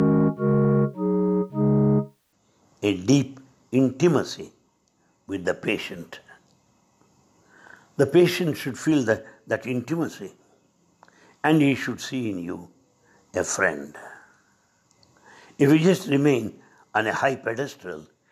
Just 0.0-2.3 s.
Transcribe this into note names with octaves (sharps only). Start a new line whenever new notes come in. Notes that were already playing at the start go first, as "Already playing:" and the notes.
Already playing: D#3 G#3 C#4 F#4 A#4
C#3 G#3 F#4 A#4
F#3 D#4 G#4
C#3 G#3 D#4 G#4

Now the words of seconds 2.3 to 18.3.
a deep intimacy with the patient. The patient should feel that, that intimacy and he should see in you a friend. If you just remain on a high pedestal,